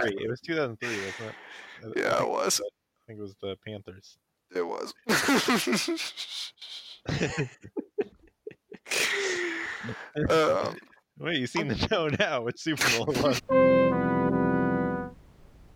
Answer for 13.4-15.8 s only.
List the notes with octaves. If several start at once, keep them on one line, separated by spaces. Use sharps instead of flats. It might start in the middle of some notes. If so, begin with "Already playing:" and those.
F2 C3 E3 G3 C4 C5
B3 B4
B3 B4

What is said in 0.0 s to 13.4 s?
back. It was 2003, wasn't it? I- I Yeah, it was. I think it was the Panthers. It was. um, Wait, you seem to know now which Super Bowl it was.